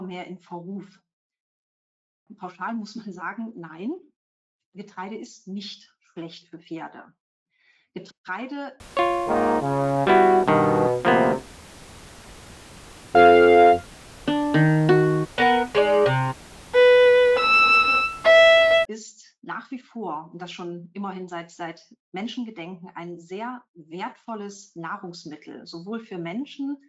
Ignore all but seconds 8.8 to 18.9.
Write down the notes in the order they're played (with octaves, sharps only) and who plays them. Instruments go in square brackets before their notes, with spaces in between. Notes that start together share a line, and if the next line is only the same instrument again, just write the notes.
[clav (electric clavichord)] F4 C#5
[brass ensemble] G#2 D#3 A#3
C#3
[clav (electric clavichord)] G3 B3 E4 [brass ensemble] F#4
[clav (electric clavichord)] G2 D#3 [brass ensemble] B2
[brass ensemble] D2 C3 [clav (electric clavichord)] F3 A#3 B3
[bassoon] F2 [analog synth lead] F5
[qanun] D4
D#3
F#4
[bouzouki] B3 A#4 F#5
G#3 D#4 D5
C3
[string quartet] B4
E6
E5